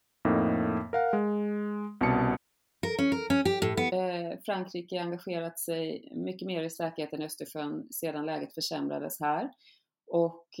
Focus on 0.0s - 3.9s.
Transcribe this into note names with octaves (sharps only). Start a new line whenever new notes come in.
F2 A2 A#3 D#4
A#4 F5 F#5
G#3
C2 B2 C#4 A5 C#7
A#4
C#4
A#4
C#4
G4
A2
B3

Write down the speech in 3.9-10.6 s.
eh, Frankrike engagerat sig mycket mer i säkerheten i Östersjön sedan läget försämrades här. Och